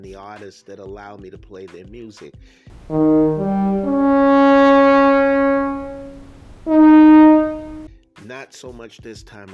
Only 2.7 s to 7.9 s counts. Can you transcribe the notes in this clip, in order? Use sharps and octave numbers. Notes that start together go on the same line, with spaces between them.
D#3
G3
C#4
D#4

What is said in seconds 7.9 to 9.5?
Not so much this time